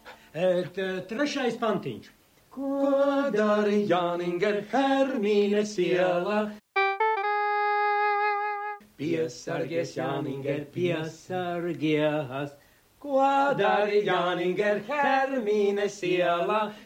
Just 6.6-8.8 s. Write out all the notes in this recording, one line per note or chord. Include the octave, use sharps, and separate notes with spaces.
G4
A4
G4
G#4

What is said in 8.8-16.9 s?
Piesargies, Jāninger, piesargies. Ko dari Jāninger Hermīnes ielā?